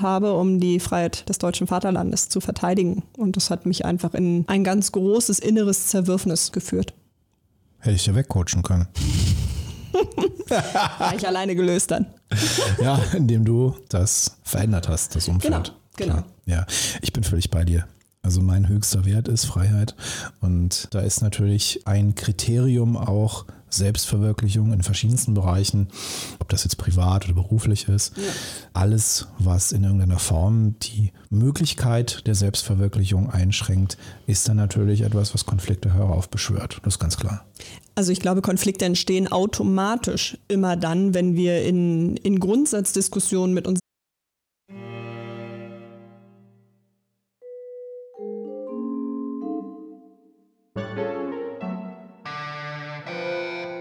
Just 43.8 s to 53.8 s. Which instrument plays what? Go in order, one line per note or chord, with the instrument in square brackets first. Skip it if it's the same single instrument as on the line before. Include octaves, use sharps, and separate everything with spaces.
[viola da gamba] A#2 G3
[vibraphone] B4
G#3 G#4 A#4 G5
D4 C5
A#3 C#4 G#4 C6
G3 C4 D#4 A4 F5
[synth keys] A2 G3 D4 C#5 F#6 A6
C#4 F4 G#4 A4 C#5
C4 A#4
F#3 A3 B3 E5
[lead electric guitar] D3
[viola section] F3 B4 [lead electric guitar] E5 G5